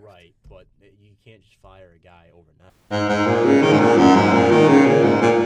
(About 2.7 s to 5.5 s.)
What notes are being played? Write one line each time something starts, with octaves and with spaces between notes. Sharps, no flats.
G#2
G#2
A#2
C#3
D#3
G#2
A#2
F#2
G#2
A#2
D#3
C#3
A#2
G#2
A#2